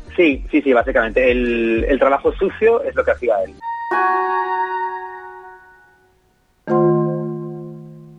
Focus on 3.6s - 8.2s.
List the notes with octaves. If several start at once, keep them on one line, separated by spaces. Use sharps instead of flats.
A#5
F#4 G#5
D#3 A3 F4 C5 F#5 C6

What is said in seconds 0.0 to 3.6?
Sí, sí, sí, básicamente. El, el trabajo sucio es lo que hacía él.